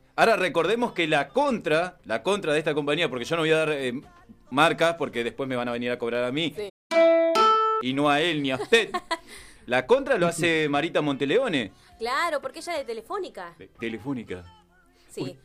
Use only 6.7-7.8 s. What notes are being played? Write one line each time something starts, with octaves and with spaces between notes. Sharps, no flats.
E4
A4